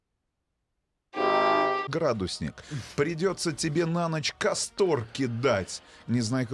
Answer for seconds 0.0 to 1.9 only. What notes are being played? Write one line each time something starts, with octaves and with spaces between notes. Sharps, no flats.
G#1 D#4 G4